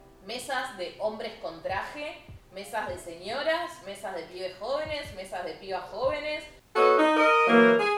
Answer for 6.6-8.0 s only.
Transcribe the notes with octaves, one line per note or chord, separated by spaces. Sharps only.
B3 F#4 A4 C#5 D#5
D#4
A#4 D#5
E3 F#3 A#3
G#4